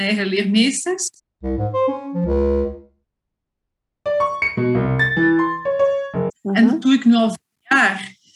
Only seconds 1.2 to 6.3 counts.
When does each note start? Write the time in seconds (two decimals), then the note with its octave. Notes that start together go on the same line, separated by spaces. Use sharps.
1.43 C2
1.58 G#2
1.74 C5
1.88 C#4
2.14 F3
2.26 C#2
4.06 D5
4.20 C#6
4.42 C#7
4.57 B2
4.75 C2
4.99 A6
5.16 E3
5.39 C6
5.65 C#5
5.79 C#5
6.14 F#1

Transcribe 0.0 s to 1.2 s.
eigen leermeesters.